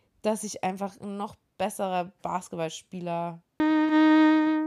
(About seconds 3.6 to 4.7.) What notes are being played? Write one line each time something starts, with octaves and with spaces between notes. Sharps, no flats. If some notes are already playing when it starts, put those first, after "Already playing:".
Already playing: D#4
D#4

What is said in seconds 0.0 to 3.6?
dass ich einfach ein noch besserer Basketballspieler,